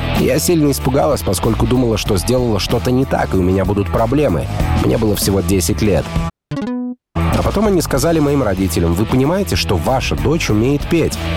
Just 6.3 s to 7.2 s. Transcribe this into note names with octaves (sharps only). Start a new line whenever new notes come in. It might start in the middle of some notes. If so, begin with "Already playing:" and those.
D3
C#4
G#3
B3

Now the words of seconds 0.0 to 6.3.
Я сильно испугалась, поскольку думала, что сделала что-то не так, и у меня будут проблемы. Мне было всего 10 лет.